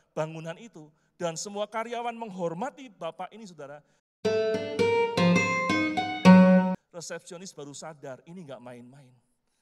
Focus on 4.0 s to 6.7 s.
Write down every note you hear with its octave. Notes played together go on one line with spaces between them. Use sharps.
A3
D4
A#4
F3
C5
D#4
F#5
F#3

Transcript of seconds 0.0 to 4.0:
bangunan itu, dan semua karyawan menghormati bapak ini saudara,